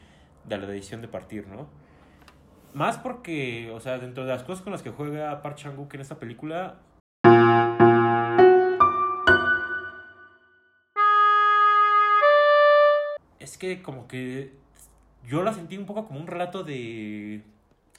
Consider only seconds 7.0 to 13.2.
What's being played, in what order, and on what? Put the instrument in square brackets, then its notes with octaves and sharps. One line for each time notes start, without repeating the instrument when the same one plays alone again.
[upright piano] A#2
A#2
F#4
D6
F#6
[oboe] G#4
D5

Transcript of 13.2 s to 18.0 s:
es que como que yo la sentí un poco como un relato de